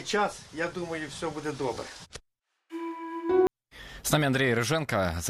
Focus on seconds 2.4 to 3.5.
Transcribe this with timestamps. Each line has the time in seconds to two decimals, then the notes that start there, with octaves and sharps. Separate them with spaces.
2.71 E4
3.29 F#4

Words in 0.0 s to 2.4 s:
час, я думаю, все буде добре.